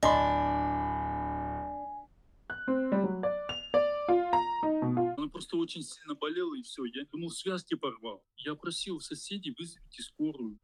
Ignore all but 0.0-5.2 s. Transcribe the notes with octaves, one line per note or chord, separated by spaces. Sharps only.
D1 D4 D#5 G#5 A5 B5 C6
F#6
C4
G3
F#3
D5
F7
D5
F4
A#5
D#4
B2
F4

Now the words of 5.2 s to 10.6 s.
Она просто очень сильно болела, и все. Я думал, связки порвал. Я просил соседей вызовите скорую.